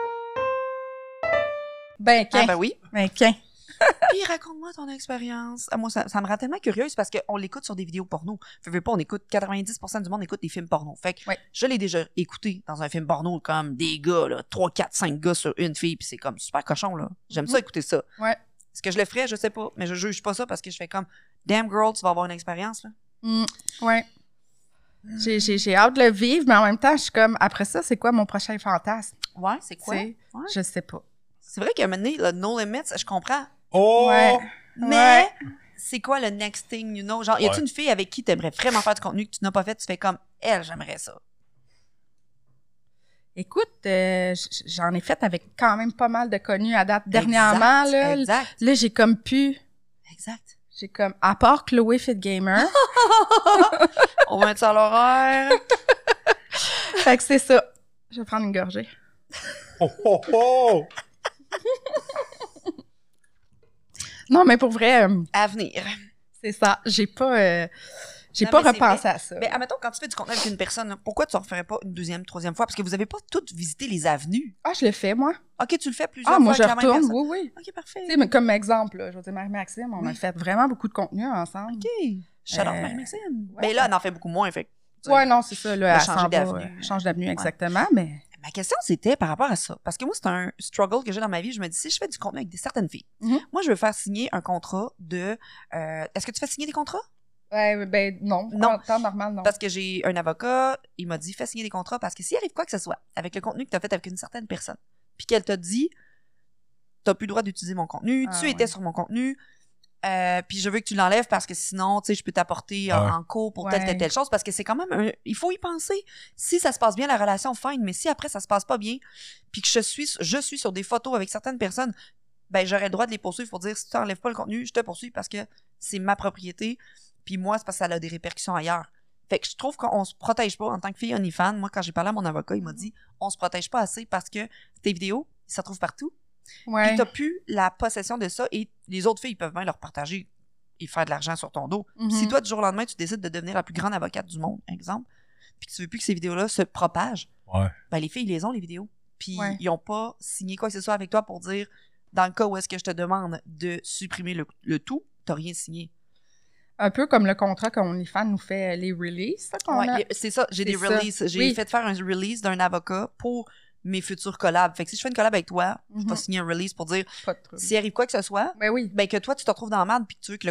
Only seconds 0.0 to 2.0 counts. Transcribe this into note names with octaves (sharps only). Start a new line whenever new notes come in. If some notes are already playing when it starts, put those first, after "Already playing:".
Already playing: A#4
C5
E5
D5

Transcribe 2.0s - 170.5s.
Ben, Ah, qu'un. ben oui. Ben. Puis raconte-moi ton expérience. Ah, moi, ça, ça me rend tellement curieuse parce qu'on l'écoute sur des vidéos porno. Que, veux pas, on écoute 90% du monde écoute des films porno. Fait que je l'ai déjà écouté dans un film porno comme des gars, là, 3, 4, 5 gars sur une fille, puis c'est comme super cochon, là. J'aime ça Mhm. écouter ça. Ouais. Est-ce que je le ferais? Je sais pas. Mais je juge pas ça parce que je fais comme Damn girl, tu vas avoir une expérience, là. Mm, ouais. J'ai, j'ai, j'ai hâte de le vivre, mais en même temps, je suis comme, après ça, c'est quoi mon prochain fantasme? Ouais, c'est quoi? Ouais. Je sais pas. C'est vrai qu'à un moment donné, le No Limits, je comprends. Oh! Ouais. Mais Ouais. c'est quoi le next thing, you know? Genre, y a-tu Ouais. une fille avec qui t'aimerais vraiment faire du contenu que tu n'as pas fait? Tu fais comme elle, j'aimerais ça. Écoute, euh, j'en ai fait avec quand même pas mal de connus à date. Dernièrement, Exact, là, Exact. là j'ai comme pu, Exact. J'ai comme, à part Chloé Fit Gamer, On va mettre ça à l'horaire. fait que c'est ça. Je vais prendre une gorgée. Oh, oh, oh! Non, mais pour vrai, euh, À venir. c'est ça. J'ai pas, euh, j'ai pas repensé à ça. Mais admettons, quand tu fais du contenu avec une personne, pourquoi tu ne referais pas une deuxième, troisième fois? Parce que vous avez pas toutes visité les avenues. Ah, je le fais, moi. OK, tu le fais plusieurs Ah, moi, je fois retourne. Oui, oui. OK, parfait. Tu sais, mais comme exemple, là, je veux dire, Marie-Maxime, on a fait vraiment beaucoup de contenu ensemble. OK. Out Euh, Marie-Maxime. ouais. Mais là, elle en fait beaucoup moins, fait. Ouais, non, c'est ça, là, va, d'avenue. change d'avenue, exactement, mais... Ma question, c'était par rapport à ça. Parce que moi, c'est un struggle que j'ai dans ma vie. Je me dis, si je fais du contenu avec des certaines filles, Mhm. moi, je veux faire signer un contrat de... euh, Est-ce que tu fais signer des contrats? Ouais, ben, non. Non. En temps normal, non. Parce que j'ai un avocat, il m'a dit, fais signer des contrats parce que s'il arrive quoi que ce soit avec le contenu que tu as fait avec une certaine personne, puis qu'elle t'a dit, t'as plus le droit d'utiliser mon contenu, Ah, tu ouais. étais sur mon contenu, euh, puis je veux que tu l'enlèves parce que sinon, tu sais, je peux t'apporter en, en cours pour telle, telle, telle chose parce que c'est quand même, un- il faut y penser. Si ça se passe bien, la relation, fine, mais si après ça se passe pas bien, puis que je suis, je suis sur des photos avec certaines personnes, ben j'aurais le droit de les poursuivre pour dire si tu n'enlèves pas le contenu, je te poursuis parce que c'est ma propriété, puis moi, c'est parce que ça a des répercussions ailleurs. Fait que je trouve qu'on se protège pas en tant que fille OnlyFans. Moi, quand j'ai parlé à mon avocat, il m'a dit on se protège pas assez parce que tes vidéos, ça se trouve partout. Ouais. Puis t'as plus la possession de ça et les autres filles ils peuvent bien leur partager et faire de l'argent sur ton dos. Mhm. Si toi, du jour au lendemain, tu décides de devenir la plus grande avocate du monde, exemple, puis que tu veux plus que ces vidéos-là se propagent, Ouais. ben les filles, ils les ont, les vidéos. Puis Ouais. ils ont pas signé quoi que ce soit avec toi pour dire, dans le cas où est-ce que je te demande de supprimer le, le tout, t'as rien signé. Un peu comme le contrat qu'OnlyFans nous fait euh, les releases, ça, qu'on Ouais, a. c'est ça, j'ai des ça. releases. J'ai Oui. fait faire un release d'un avocat pour mes futurs collabs. Fait que si je fais une collab avec toi, je vais Mhm. signer un release pour dire, s'il arrive quoi que ce soit, Ben oui. ben que toi, tu te retrouves dans la merde puis que tu veux que le